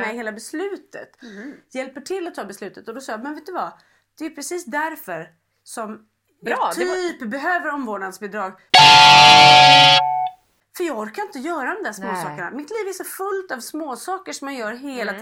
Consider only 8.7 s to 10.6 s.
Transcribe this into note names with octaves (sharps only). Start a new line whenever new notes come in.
C#5 F5 F#5 A5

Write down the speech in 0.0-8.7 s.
med i hela beslutet. Hjälper till att ta beslutet. Och då sa jag, men vet du vad? Det är precis därför som Bra, jag det var- typ behöver omvårdnadsbidrag.